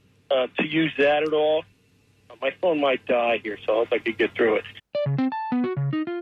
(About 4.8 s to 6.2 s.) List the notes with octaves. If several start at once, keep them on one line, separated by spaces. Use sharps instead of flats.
D5
C#3
C4
A5
B3
F#4
C#3
D#4
F4